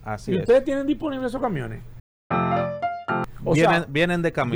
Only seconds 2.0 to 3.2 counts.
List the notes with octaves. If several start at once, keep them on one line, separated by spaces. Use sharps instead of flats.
F2 C3 F3 A3
F5
D5
F5
C3 F3 A3 F6